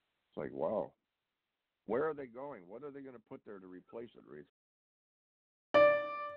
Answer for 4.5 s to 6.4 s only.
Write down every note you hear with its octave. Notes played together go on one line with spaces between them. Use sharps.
D5